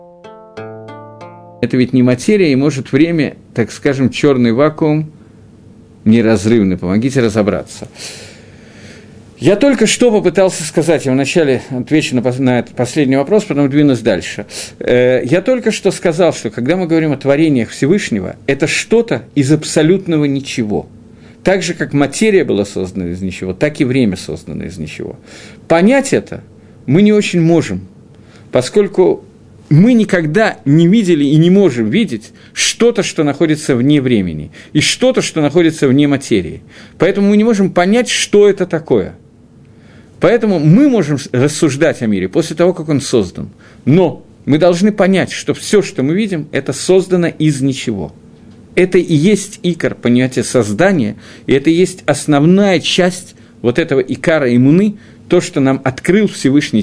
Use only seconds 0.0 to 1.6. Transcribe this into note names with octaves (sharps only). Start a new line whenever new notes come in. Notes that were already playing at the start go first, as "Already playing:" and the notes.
Already playing: F3
A3
A2
D4
F3